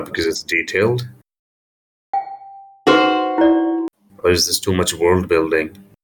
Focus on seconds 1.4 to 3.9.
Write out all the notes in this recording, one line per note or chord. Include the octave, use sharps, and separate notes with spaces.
G5
D#4 F#4 G#4 B4 C5
E4 D5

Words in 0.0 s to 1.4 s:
Because it's detailed,